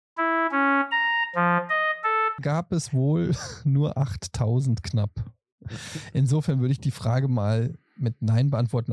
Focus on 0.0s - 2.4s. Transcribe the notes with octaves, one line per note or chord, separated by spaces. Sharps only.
E4
C#4
A#5
F3
D#5
A4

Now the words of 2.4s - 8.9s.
gab es wohl nur 8000 knapp. Insofern würde ich die Frage mal mit Nein beantworten.